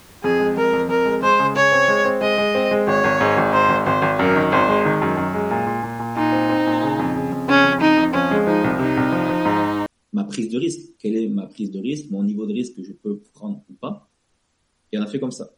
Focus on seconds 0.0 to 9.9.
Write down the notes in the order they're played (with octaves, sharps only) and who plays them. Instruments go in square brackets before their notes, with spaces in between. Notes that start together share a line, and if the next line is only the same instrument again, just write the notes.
[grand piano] F2 [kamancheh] G#4
[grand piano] G#3
[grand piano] F2 [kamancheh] A#4
[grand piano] F2
[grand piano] F2 [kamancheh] A#4
[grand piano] G#3
[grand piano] G#3 [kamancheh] C5
[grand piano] C#3
[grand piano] C#3 [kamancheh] C#5
[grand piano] C4
G#3
C4
[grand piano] G#3 [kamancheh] D#5
[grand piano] G#3
C4
G#3
[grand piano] G#1 [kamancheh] C#5
[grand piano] G#1
G#2
G#1
[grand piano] G#2 [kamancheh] C5
[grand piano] G#1
[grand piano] G#1 [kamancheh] C5
[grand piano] G#1
[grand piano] F#2 [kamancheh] A#4
[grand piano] D#3
[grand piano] G#1 [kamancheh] C5
[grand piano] G#3
D#3
F#2
F#2
G#3
A#2
A#2
A#2
A#2
[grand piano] A#2 [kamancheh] D#4
[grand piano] C4
C4
A#2
C#3
F2
C#3
F2
[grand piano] C#3 [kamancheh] C#4
[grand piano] F2
[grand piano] F2 [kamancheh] D#4
[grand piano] F2
[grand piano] F3 [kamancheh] C#4
[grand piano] G#3
[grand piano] F3 [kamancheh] D#4
[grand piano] C2
[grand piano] C3 [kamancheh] D#4
[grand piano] C2
F3
F3
G#2